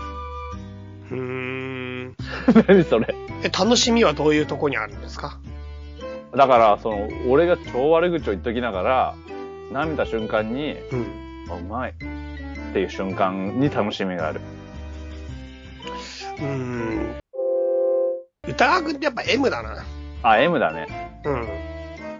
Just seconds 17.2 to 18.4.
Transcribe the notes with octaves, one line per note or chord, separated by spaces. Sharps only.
F4 G4 B4 C5